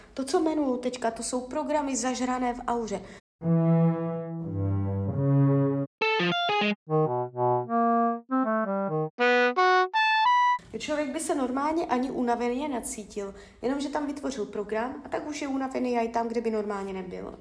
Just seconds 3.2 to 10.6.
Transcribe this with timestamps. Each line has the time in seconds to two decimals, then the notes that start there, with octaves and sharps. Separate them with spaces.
3.42 E3
4.42 G2
5.16 C#3
6.02 A4
6.19 F3
6.32 F5
6.49 G#4
6.61 G#3
6.89 D#3
7.07 B2
7.31 B2
7.65 A#3
8.31 C4
8.45 A3
8.66 G3
8.89 D#3
9.20 B3
9.58 F#4
9.95 A5
10.25 B5